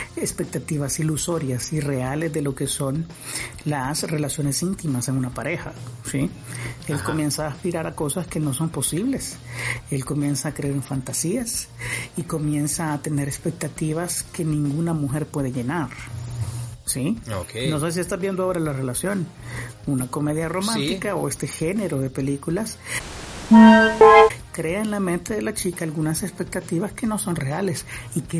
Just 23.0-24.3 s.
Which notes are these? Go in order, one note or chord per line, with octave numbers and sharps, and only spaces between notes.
A3 A#5 G6
A4 E5 G#5 C6